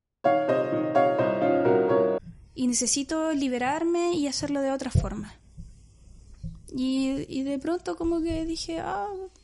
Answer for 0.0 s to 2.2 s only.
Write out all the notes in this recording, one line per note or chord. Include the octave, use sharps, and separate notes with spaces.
D#3 C#5 F5
C3 C5 D#5
D#3
C3 C#5 F5
C2 C5 D#5
D#3 C#4 F4
C2 F#4 A#4
C2 A#4 C#5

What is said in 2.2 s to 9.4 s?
Y necesito liberarme y hacerlo de otra forma. Y, y de pronto como que dije, ah,